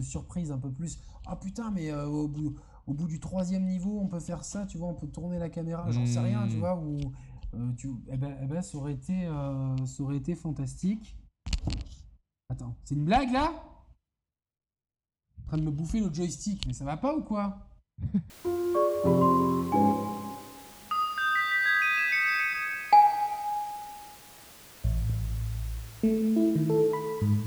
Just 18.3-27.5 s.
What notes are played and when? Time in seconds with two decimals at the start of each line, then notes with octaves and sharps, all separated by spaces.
18.45 F4
18.74 G#4 D5 C#6
19.04 F2 C3 B5
19.21 C6
19.72 G#2 C#4 B4 G#5
20.91 D#6
21.18 G6
21.35 B6
21.52 B6
21.66 G#6
21.82 D#7
21.97 E7
22.12 C#7
22.39 C#7
22.93 G#5
24.84 A1
25.10 A1
26.03 A3
26.36 E4
26.56 D#3
26.70 A4
26.93 B5
27.21 G#2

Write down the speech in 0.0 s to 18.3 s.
surprise, un peu plus. Ah putain, mais euh, au, bout, au bout du troisième niveau, on peut faire ça, tu vois, on peut tourner la caméra, j'en sais rien, tu hmm. vois, ou. Euh, tu... eh, ben, eh ben, ça, aurait été, ça aurait été fantastique. Attends, c'est une blague là? Train de me bouffer le joystick, mais ça va pas ou quoi